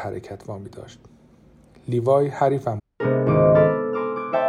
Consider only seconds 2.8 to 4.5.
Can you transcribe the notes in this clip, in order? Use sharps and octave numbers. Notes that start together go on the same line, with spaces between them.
C3 G#3 B3 D4 G#4 A#4
G#1 C#2 D#3 C#4 D#5 D6
A4 B5 D6 E6 F6 A6
G#5 A#5 C6 D6 E6 F6
D6 F#6 G#6
C5 C#5 E5 G5 A5 C6